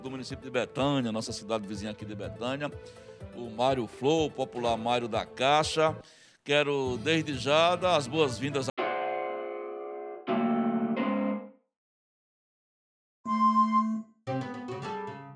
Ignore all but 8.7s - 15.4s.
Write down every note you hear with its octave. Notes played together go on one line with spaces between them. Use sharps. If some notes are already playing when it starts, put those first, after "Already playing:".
F4 G#4 C5 D5 F#5
D3 F#3 G3 A3 A#3
G#3 B3 C#4 A#4 C5
A3 C6
C3 C4 G4
B3
B3
C#3 F#4
G3 G#4 A4
C#3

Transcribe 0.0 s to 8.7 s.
do município de Betânia, nossa cidade vizinha aqui de Betânia, o Mário Flor, o popular Mário da Caixa. Quero desde já dar as boas-vindas